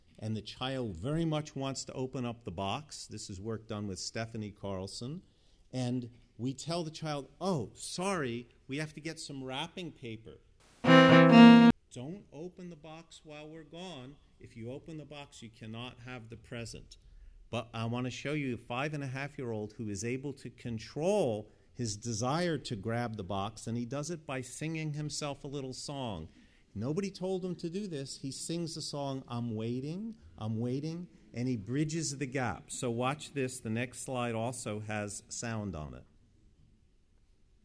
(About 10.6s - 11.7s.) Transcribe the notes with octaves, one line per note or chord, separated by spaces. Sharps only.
E3 C4
A#3